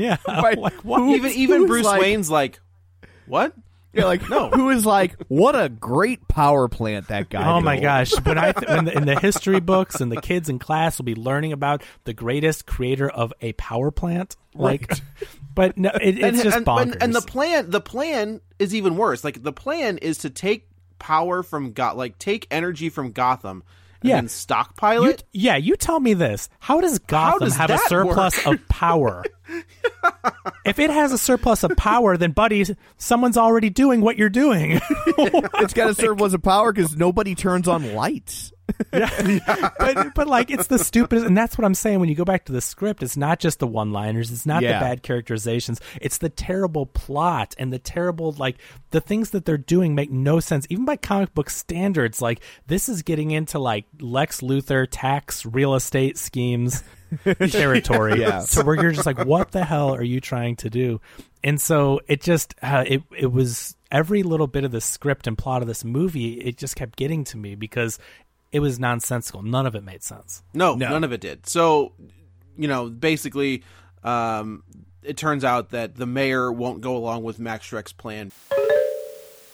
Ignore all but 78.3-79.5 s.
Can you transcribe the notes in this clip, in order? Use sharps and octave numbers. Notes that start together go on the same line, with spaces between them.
C#5
G#4
A4
D5
C5